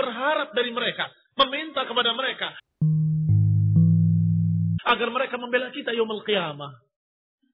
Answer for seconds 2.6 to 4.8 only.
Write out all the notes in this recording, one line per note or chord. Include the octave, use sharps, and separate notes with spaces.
D#3
G#2
E3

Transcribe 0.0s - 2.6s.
berharap dari mereka. Meminta kepada mereka.